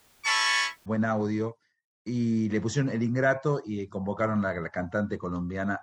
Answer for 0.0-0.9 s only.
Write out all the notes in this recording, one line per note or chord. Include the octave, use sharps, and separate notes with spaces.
C#4 E4 A4 A5 B5 C#6